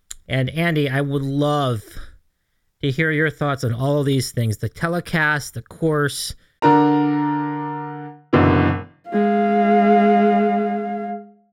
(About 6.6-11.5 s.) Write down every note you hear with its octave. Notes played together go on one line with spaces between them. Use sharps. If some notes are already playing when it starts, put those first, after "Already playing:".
D3 D4 A#4 A#5
F#1 F#2 B2 D3 E3
G#3 F5